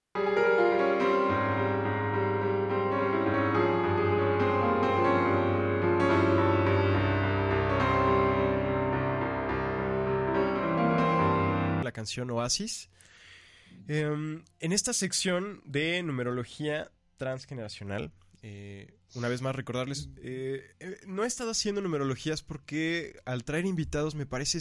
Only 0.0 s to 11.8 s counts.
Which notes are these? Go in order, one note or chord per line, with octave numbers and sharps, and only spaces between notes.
G3 G#4
G#4
A#4
G3
F4
G3
C#4
G3 C4
G#2
G3
G#2
G3
G3
G3 C4
C#4
G3
E4
G#2
C#4
F3 G#4
G2
G#4
G#3
C#4
G#3 C4
A#3
G2
C4
F3
C#4
G2
G#3
F3
C#4
G2 E4
G2
G2
C2
C2
C2
C#4
C2 C4
G3
G3
C3
C2
C2
C2
G3
C3
E4
G3 C#4
C4
E3
A#3
E3
C4
G2
E3